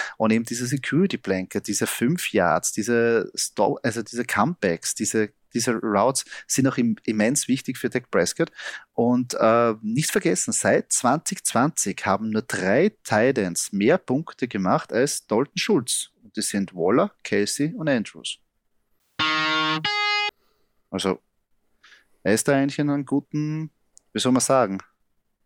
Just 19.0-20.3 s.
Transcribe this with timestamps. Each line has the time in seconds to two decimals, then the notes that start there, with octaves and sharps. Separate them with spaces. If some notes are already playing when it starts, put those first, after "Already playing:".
19.20 D#3
19.85 G#4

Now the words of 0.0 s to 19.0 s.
und eben diese Security Blanket, diese fünf Yards, diese, also diese Comebacks, diese diese Routes sind auch immens wichtig für Dak Prescott. Und äh, nicht vergessen, seit 2020 haben nur drei Titans mehr Punkte gemacht als Dalton Schulz. Und das sind Waller, Casey und Andrews.